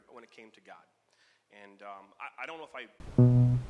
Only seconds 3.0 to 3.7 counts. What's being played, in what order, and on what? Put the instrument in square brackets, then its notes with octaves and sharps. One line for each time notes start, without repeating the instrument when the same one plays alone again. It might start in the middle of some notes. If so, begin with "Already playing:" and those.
[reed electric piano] B2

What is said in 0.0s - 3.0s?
when it came to God. And um, I, I, don't know if I